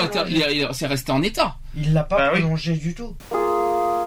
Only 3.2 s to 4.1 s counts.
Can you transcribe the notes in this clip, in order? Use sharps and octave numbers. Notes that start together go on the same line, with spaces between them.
A#3 F4 G#4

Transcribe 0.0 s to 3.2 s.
c'est resté en état. Il l'a pas Bah oui. prolongé du tout.